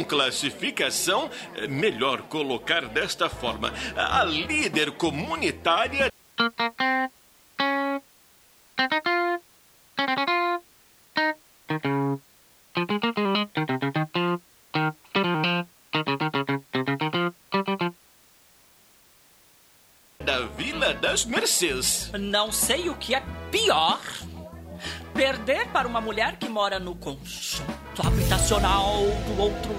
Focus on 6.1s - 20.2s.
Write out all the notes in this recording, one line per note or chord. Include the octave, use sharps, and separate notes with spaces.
A#3
A#3
C4
C#4
C4
D#4
F4
C#4
C4
C#4
F4
D#4
D#3
C#3
F3
G#3
A#3
G#3
G3
G#3
D#3
C3
C#3
D#3
F3
D#3
G3
F3
D#3
F3
D#3
C#3
D#3
C#3
C#3
C3
C#3
D#3
F3
G3
G3
F3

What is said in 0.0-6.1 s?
classificação. É melhor colocar desta forma: a líder comunitária